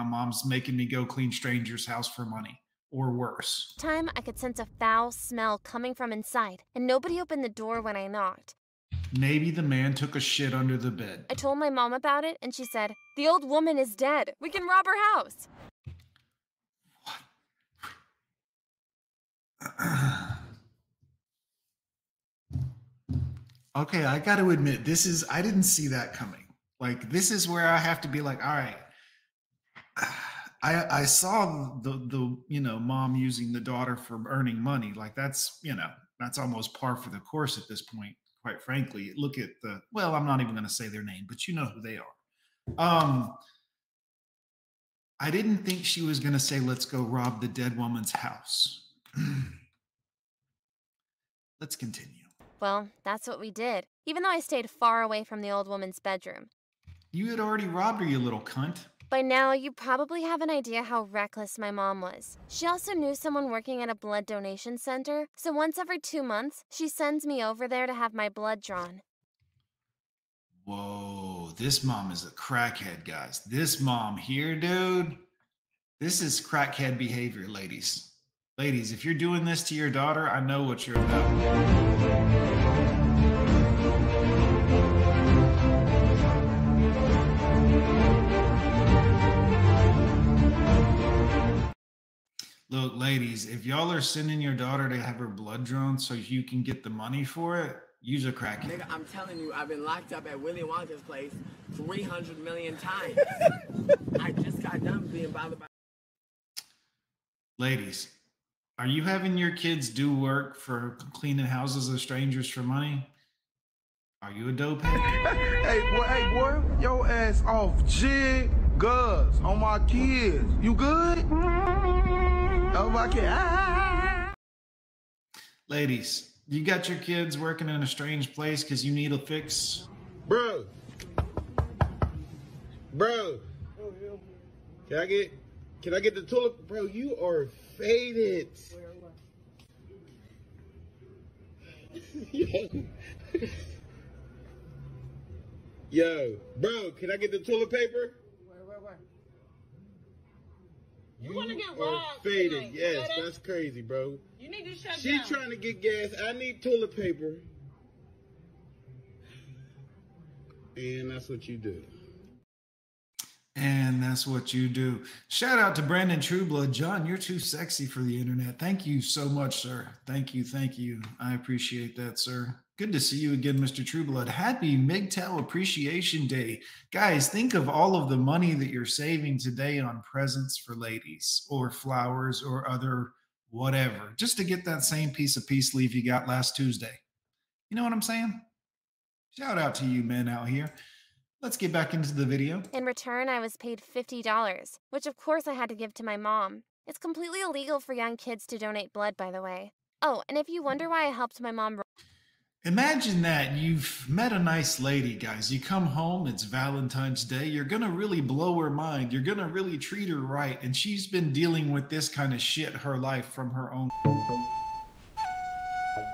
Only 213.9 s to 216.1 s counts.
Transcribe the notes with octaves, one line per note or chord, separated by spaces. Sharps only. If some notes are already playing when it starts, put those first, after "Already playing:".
Already playing: A5
A2 D3
B2
A5
F#5
A2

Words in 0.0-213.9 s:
mom's making me go clean stranger's house for money or worse. Time I could sense a foul smell coming from inside, and nobody opened the door when I knocked. Maybe the man took a shit under the bed. I told my mom about it, and she said, The old woman is dead. We can rob her house. okay, I got to admit, this is, I didn't see that coming. Like, this is where I have to be like, all right. I, I saw the the you know mom using the daughter for earning money. Like that's you know that's almost par for the course at this point quite frankly. Look at the well i'm not even going to say their name but you know who they are. Um i didn't think she was going to say let's go rob the dead woman's house. Let's continue. Well, that's what we did, even though I stayed far away from the old woman's bedroom. you had already robbed her you little cunt By now, you probably have an idea how reckless my mom was. She also knew someone working at a blood donation center, so once every two months, she sends me over there to have my blood drawn. whoa this mom is a crackhead guys this mom here dude this is crackhead behavior ladies ladies if you're doing this to your daughter i know what you're about Look, ladies, if y'all are sending your daughter to have her blood drawn so you can get the money for it, use a crackhead. Nigga, I'm telling you, I've been locked up at Willy Wonka's place 300 million times. I just got done being bothered by. Ladies, are you having your kids do work for cleaning houses of strangers for money? Are you a dope head? hey, boy, hey, boy, your ass off jig guns on my kids. You good? Oh, my kid. Ah. Ladies, you got your kids working in a strange place because you need a fix? Bro. Bro. Can I get can I get the toilet? Bro, you are faded. Yo. Yo, bro, can I get the toilet paper? Where, where, where? You, wanna get are robbed faded. tonight, Yes, you know that's crazy, bro. You need to shut She's down. trying to get gas. I need toilet paper. And that's what you do. And that's what you do. Shout out to Brandon Trueblood. John, you're too sexy for the internet. Thank you so much, sir. Thank you. Thank you. I appreciate that, sir. Good to see you again, Mr. Trueblood. Happy MGTOW Appreciation Day. Guys, think of all of the money that you're saving today on presents for ladies or flowers or other whatever, just to get that same piece of peace leaf you got last Tuesday. You know what I'm saying? Shout out to you men out here. Let's get back into the video. In return, I was paid $50, which of course I had to give to my mom. It's completely illegal for young kids to donate blood, by the way. Oh, and if you wonder why I helped my mom. Imagine that you've met a nice lady, guys. You come home, it's Valentine's Day. You're going to really blow her mind. You're going to really treat her right. And she's been dealing with this kind of shit her life from her own